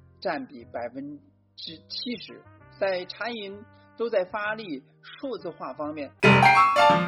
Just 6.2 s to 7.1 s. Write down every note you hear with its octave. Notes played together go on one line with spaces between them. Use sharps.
F1 G3 D#7
G5 A#5 C7
C#6 E6
D5 F5 A5
F3